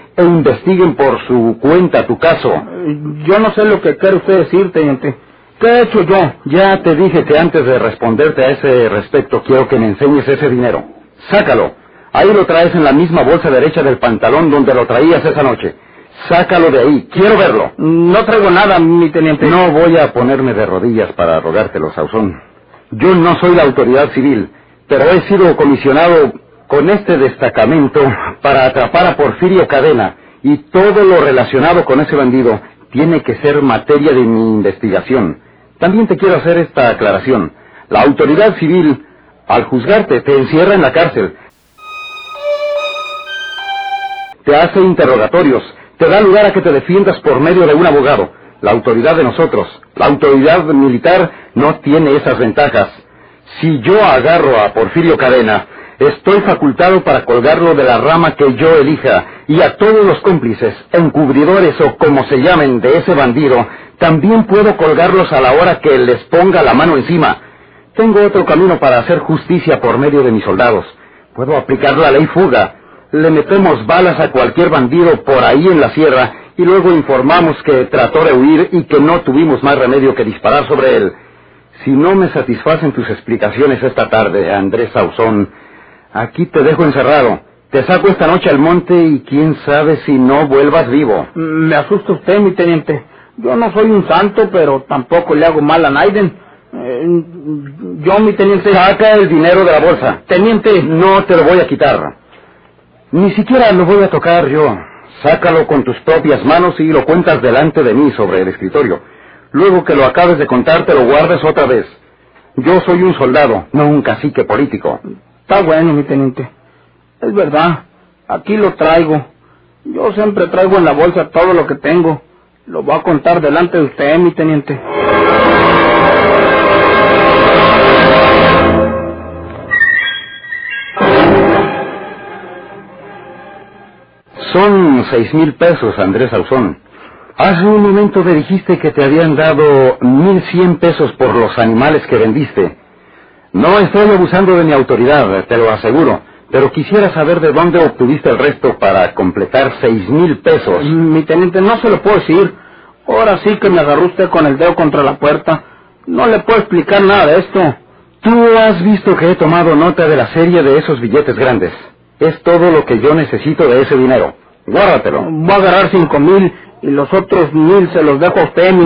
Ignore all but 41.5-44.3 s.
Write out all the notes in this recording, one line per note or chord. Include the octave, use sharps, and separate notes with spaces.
D#6
D5
D#6
G6
G5